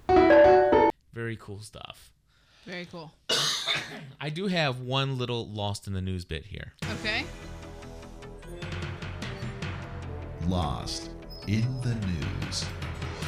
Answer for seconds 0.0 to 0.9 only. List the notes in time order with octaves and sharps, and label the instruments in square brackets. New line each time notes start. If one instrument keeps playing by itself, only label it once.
[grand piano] F#4
E4
[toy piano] D5 A5
[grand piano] F#4
[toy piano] E4 [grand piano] A4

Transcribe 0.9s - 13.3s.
very cool stuff. Very cool. I do have one little lost in the news bit here. Okay. Lost in the news.